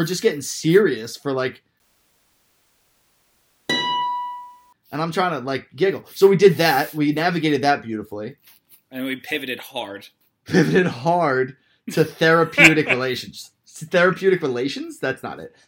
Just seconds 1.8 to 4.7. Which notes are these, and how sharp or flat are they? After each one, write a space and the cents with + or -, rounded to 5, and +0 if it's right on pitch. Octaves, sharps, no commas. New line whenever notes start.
B5 -10